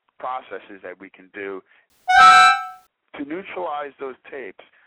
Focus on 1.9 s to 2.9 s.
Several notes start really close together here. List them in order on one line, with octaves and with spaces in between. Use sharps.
F#5 G5 E6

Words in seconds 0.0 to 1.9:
processes that we can do